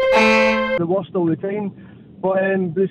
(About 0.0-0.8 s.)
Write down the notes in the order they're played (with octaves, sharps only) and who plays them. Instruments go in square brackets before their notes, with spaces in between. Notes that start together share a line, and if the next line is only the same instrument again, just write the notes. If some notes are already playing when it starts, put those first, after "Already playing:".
Already playing: [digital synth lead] C5
[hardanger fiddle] A3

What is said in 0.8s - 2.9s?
the worst all the time, but um, the